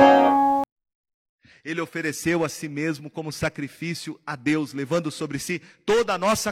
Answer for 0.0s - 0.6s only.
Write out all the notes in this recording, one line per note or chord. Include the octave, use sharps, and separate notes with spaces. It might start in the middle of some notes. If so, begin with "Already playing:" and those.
Already playing: B2 F#3 A#3 C#4 D#4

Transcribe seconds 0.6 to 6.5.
Ele ofereceu a si mesmo como sacrifício a Deus, levando sobre si toda a nossa